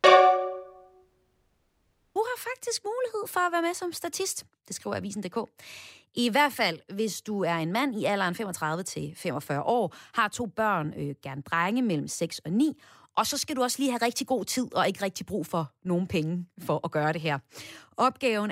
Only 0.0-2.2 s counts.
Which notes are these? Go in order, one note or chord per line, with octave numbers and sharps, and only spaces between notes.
F#4 C#5 D5 F#5 D6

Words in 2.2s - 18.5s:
har faktisk mulighed for at være med som statist. Det skriver Avisen.dk. I hvert fald, hvis du er en mand i alderen 35 til 45 år, har to børn, øh, gerne drenge mellem 6 og 9, og så skal du også lige have rigtig god tid og ikke rigtig brug for nogen penge for at gøre det her. Opgaven